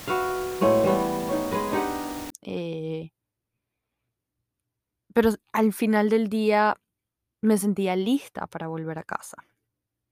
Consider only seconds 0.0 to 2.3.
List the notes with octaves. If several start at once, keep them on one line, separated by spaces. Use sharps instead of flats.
F#4 B4 E5 F5
A2 G#3 A3 B3
E3 G3 A3 B3
C#4 D#4
G#3 G#4 B4 D#5
D4 D#4 G4 F#5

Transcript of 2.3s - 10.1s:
eh, pero al final del día me sentía lista para volver a casa.